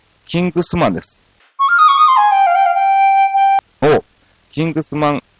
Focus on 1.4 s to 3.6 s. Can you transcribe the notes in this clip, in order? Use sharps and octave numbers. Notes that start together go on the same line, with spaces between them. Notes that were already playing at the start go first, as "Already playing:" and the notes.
C#6
F6
D#6
C#6
D#6
C6
G#5
G5
F5
G5
F5
G5
G5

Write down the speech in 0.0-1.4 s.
キングスマンです。